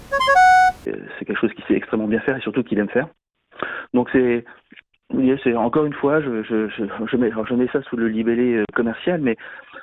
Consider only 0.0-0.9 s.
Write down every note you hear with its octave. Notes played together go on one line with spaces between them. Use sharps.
C#5
C6
C#5
F#5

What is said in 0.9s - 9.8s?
quelque chose qu'il sait extrêmement bien faire et surtout qu'il aime faire. Donc c'est oui, c'est encore une fois, je, je, je, je, mets, je mets ça sous le libellé euh, commercial, mais